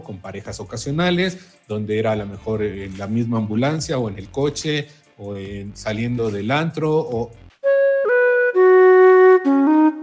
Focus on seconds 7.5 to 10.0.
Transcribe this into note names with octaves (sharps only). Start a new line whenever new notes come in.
C#5
G#4
B4
F#4
C#4
D#4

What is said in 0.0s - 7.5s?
Con parejas ocasionales, donde era a lo mejor en la misma ambulancia o en el coche o en, saliendo del antro o